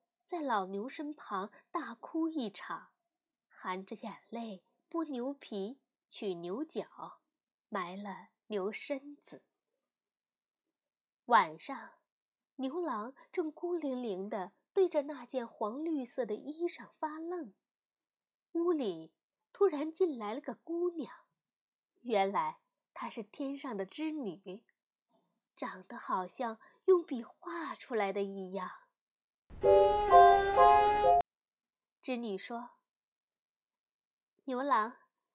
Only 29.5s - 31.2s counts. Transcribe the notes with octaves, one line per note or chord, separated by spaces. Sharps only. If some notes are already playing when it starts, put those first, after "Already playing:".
G4 G#4 B4 D5
G4 C5 F5 C6
G#4 C5 F5 C6
C5 F5